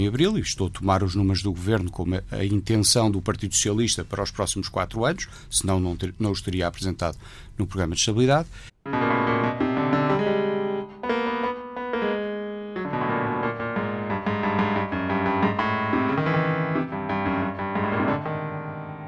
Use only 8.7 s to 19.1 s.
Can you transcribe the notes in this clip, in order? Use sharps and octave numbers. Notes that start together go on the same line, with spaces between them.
C#3
B2
A#2
A2
A#2
B2
C3
D3
D3
G3
G#3
G3
B3
A#3
B3
B3
B3
A#3
G#3
F#3
D3
B2
A2
A#2
B2
A#2
A#2
G#2
G2
G#2
G2
G#2
G2
F#2
G2
G2
G#2
A2
C3
C#3
D#3
E3
D#3
C3
G2
G2
F#2
G2
G2
G#2
A2
A#2
C3
D3
D#3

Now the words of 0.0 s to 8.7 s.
em abril, e estou a tomar os números do Governo como a intenção do Partido Socialista para os próximos quatro anos, senão não, ter, não os teria apresentado no programa de estabilidade,